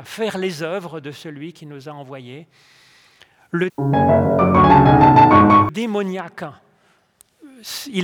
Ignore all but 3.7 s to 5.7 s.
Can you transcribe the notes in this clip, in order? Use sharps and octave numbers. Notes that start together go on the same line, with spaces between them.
C#3
F#1 G#5
F#1 E5
F#1
F#3 D6
D2 C#6
G#5
C#3 A5
B1 G#5
B1 A5
B1 A5
G#2 C#6
C#6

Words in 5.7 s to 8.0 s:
démoniaque, il